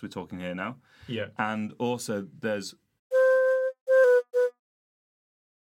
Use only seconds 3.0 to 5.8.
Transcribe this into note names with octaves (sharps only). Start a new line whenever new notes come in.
C5
C5
B4
B4